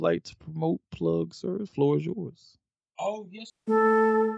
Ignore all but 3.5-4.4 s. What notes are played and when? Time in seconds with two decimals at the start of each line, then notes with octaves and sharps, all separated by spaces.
3.68 A3 A4